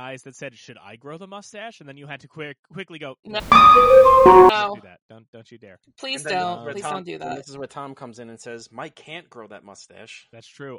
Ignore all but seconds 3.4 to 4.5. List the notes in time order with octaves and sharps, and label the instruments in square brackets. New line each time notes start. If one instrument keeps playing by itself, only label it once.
[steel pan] D6 D#6
[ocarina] B4
C5
C6
[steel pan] F#4 [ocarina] A#5